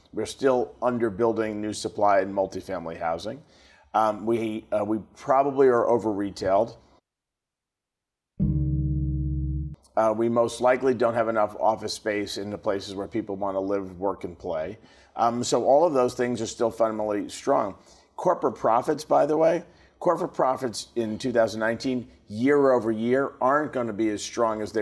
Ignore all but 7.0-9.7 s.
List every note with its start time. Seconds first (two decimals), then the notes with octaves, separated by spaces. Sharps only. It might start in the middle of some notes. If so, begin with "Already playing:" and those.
8.40 C#2 D#3 G3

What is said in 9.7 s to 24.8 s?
Uh, we most likely don't have enough office space in the places where people want to live, work, and play. Um, so all of those things are still fundamentally strong. Corporate profits, by the way, corporate profits in 2019 year over year aren't going to be as strong as they